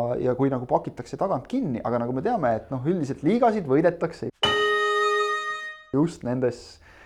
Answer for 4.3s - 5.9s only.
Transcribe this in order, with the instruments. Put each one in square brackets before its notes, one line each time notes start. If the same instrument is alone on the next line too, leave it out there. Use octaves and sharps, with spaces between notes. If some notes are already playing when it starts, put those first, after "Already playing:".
[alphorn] G#4 [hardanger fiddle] D#5 [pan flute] D#6 [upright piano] F#7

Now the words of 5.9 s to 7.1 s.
just nendes